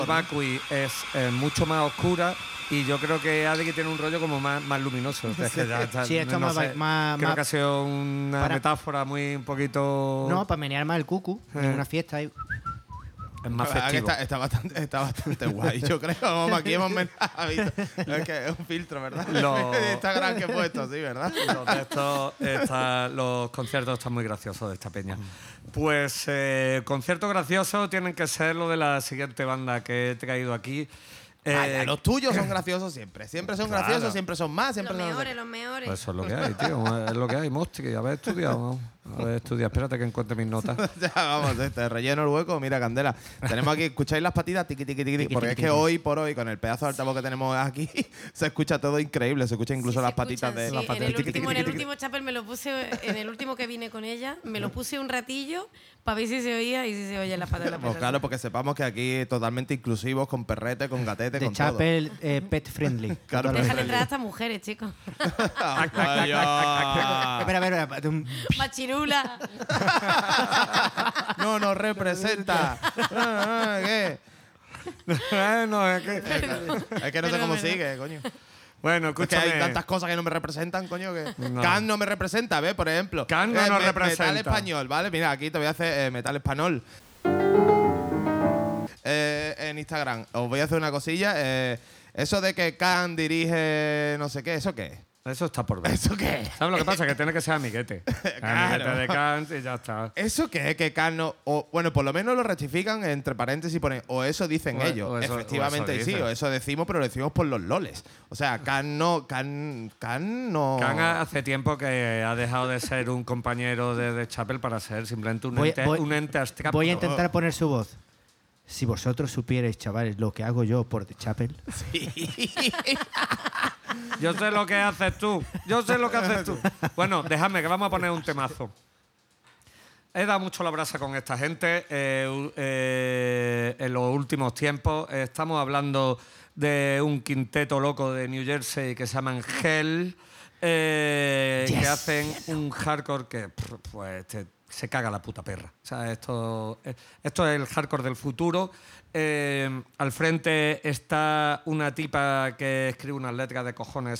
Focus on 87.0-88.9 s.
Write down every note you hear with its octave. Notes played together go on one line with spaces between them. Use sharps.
G2 D3 F4
G4
G#2 E3 G#4
G#4
F2 D3
G#2 D#3
D#4
A2 E3 D4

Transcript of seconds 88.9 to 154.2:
eh, en Instagram. Os voy a hacer una cosilla. eh, eso de que Can dirige no sé qué, ¿eso qué es? Eso está por ver. ¿Eso qué es? ¿Sabes lo que pasa? Que tiene que ser amiguete. Claro. Amiguete de Kant y ya está. ¿Eso qué es? Que Can no. O, bueno, por lo menos lo rectifican entre paréntesis y ponen. O eso dicen O- e- ellos. o eso- Efectivamente, o eso sí. O eso decimos, pero lo decimos por los loles. O sea, Can no. Can, Can no. Kant hace tiempo que ha dejado de ser un compañero de, de Chapel para ser simplemente un Voy- ente, voy- un ente abstracto. Voy a intentar poner su voz. Si vosotros supierais, chavales, lo que hago yo por The Chapel. Yo sé lo que haces tú. Yo sé lo que haces tú. Bueno, déjame que vamos a poner un temazo. He dado mucho la brasa con esta gente eh, eh, en los últimos tiempos. Estamos hablando de un quinteto loco de New Jersey que se llaman Hell, eh, que hacen un hardcore que pff, pues, te- se caga la puta perra. O sea, esto, eh, esto es el hardcore del futuro. Eh, al frente está una tipa que escribe unas letras de cojones.